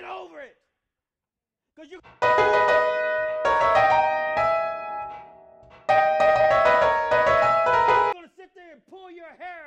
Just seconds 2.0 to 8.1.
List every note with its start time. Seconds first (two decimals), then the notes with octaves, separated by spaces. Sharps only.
2.22 B4 D#5
2.38 G#4 B4
2.53 B4 D#5
2.68 B4 D#5
3.45 A#4 C#5
3.61 C#5 E5
3.75 D#5 G5
3.90 G5 A#5
4.37 E5 G#5
5.89 D#5 G5
6.20 D#5 G5
6.36 D#5 G5
6.50 C#5 E5
6.65 B4 D#5
6.82 A#4 C#5
7.11 B4 D#5
7.26 C#5 E5
7.42 E5 G#5
7.66 B4
7.73 A#4
7.88 G#4 B4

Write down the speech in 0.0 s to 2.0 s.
over it. Because you're